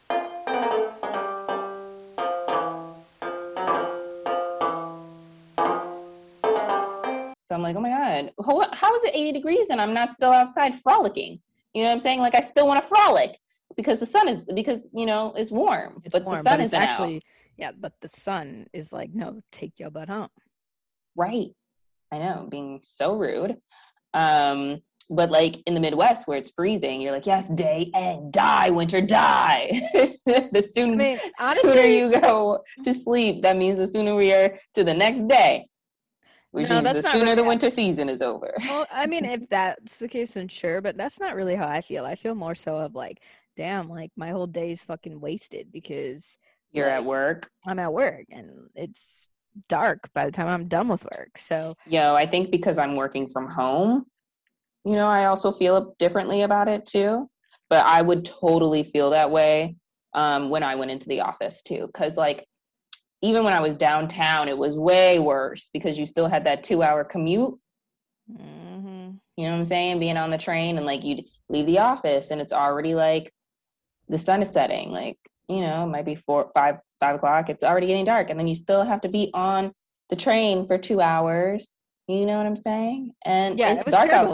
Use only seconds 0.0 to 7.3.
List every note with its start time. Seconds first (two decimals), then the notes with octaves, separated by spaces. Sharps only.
0.10 F4
0.47 C4
0.54 B3
0.62 A#3
0.71 A3
1.03 G#3
1.14 G3
1.49 G3
2.18 F3
2.48 F3
2.53 E3
3.22 F3
3.57 F#3
3.67 E3
3.75 F3
4.26 F3
4.61 E3
5.58 E3
5.65 F3
6.44 A3
6.56 G#3
6.69 G3
7.04 C4